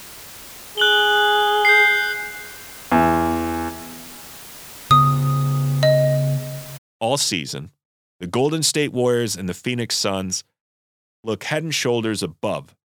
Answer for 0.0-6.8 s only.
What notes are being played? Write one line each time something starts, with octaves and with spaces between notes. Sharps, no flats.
G#4 F#6 F#7 G7
G6 C7
E2
C#3 B3 D#6
D#5